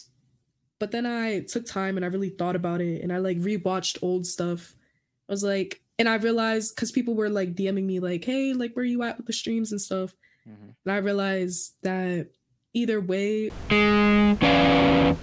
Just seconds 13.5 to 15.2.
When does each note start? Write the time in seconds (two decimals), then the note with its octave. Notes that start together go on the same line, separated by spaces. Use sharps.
13.71 G#3
14.42 E2 C#4 B4 D5 F5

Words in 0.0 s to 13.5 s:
But then I took time and I really thought about it and I like rewatched old stuff. I was like, and I realized because people were like DMing me, like, hey, like, where you at with the streams and stuff? Mm-hmm. And I realized that either way,